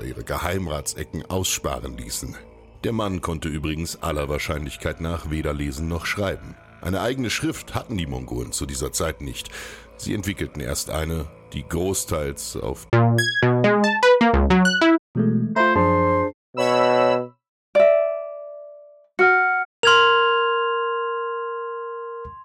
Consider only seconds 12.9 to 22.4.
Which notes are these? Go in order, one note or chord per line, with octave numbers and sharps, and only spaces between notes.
A#2
G#6
B2
G#3
A5
B4
A#3
C#2
F#3
F#6
E4
B2 E3 G#3 A3
A3 F4 C5 E5 A#5 B5
F#2 F3 D4 G#4 C5 A5 C6
B2 C#5 B5 E6
D5 E5
F#4 F#5 F6 C#7
A#4 C6 F6 G#6 F7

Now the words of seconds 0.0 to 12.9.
ihre Geheimratsecken aussparen ließen. Der Mann konnte übrigens aller Wahrscheinlichkeit nach weder lesen noch schreiben. Eine eigene Schrift hatten die Mongolen zu dieser Zeit nicht. Sie entwickelten erst eine, die großteils auf